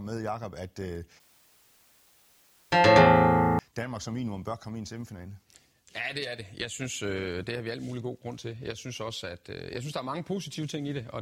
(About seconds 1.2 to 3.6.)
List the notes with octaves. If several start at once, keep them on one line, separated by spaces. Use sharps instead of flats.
F3
A2
E2